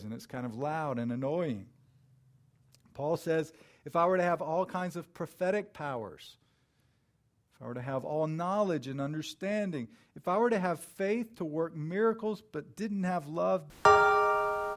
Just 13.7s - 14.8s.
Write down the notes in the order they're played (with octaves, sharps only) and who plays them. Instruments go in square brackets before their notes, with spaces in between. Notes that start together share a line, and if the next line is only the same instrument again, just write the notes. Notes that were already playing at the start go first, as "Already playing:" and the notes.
[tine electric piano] G#4 D#5 G5 A#5 D6 F6